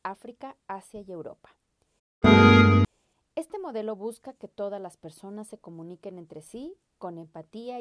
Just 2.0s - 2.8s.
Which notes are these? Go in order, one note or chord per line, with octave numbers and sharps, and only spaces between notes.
G2 B2 G#3 A3 G#4 A#4 D#6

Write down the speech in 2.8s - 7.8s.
Este modelo busca que todas las personas se comuniquen entre sí con empatía